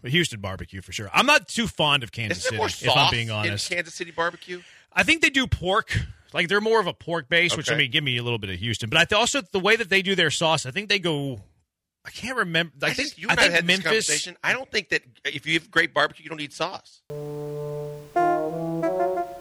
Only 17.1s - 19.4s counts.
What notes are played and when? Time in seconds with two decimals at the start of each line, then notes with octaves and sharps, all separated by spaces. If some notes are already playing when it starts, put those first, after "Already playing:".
Already playing: D3
18.16 D#3 F4
18.49 E3
18.83 F#3 E4
19.00 F4
19.16 F4